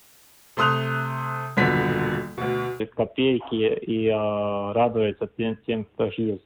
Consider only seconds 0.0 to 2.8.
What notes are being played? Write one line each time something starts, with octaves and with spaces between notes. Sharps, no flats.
C3 A3 C6 D#6 F#6 F7
D#1 F#2 B2 D3 B3 B6
D2 B2